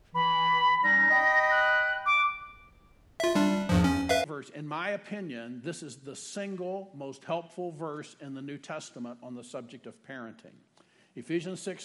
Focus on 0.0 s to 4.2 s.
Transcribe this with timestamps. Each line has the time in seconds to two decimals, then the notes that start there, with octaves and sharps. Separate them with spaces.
0.15 E3 B5
0.84 G3 C#4 D#4 A#6
1.10 D#5 G5 B5
1.51 F#6
2.06 D6
3.20 F4 E5
3.35 G3 D4
3.69 E2 G2 F3
3.84 C#4
4.09 B4 E5 F5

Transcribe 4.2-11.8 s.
verse. In my opinion, this is the single most helpful verse in the New Testament on the subject of parenting. Ephesians 6